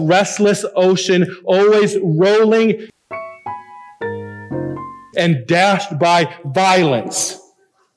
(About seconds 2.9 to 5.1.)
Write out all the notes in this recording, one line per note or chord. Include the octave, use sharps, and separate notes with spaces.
E5 C#6 C#7
G#5 B5
G#2 A#4 A6
F#1 D#4 F4 C5
C6